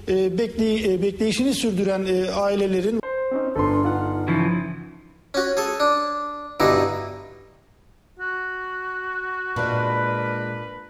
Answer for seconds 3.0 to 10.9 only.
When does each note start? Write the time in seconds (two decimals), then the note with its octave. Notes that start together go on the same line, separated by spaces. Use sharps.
3.03 C5
3.32 C4 C#4 D#4
3.56 G1 D4 A4 B4 C6
3.85 D#4 F4 F#5 F6
4.28 C#3 E3 F3
5.34 C#4 F#4
5.57 G#4 A4
5.80 D4
6.60 G2 B2 D3 D#4 E4
8.19 F#4
9.56 A#2 G#3 D4 A#4 B4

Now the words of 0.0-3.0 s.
bekley, bekleyişini sürdüren ailelerin,